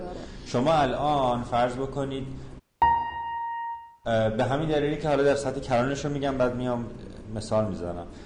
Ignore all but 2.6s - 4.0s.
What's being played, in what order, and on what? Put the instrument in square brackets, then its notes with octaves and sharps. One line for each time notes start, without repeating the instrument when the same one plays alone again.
[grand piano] A#5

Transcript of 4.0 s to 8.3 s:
به همین دلیلی که حالا در سطح کلانش رو میگم بعد میام مثال می‌زنم.